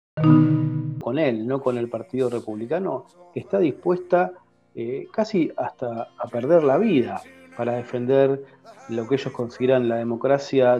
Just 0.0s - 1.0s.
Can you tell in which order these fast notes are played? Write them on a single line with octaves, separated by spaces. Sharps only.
D#3 B2 D#4 B3 D3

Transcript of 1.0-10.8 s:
con él, no con el Partido Republicano, está dispuesta eh, casi hasta a perder la vida para defender lo que ellos consideran la democracia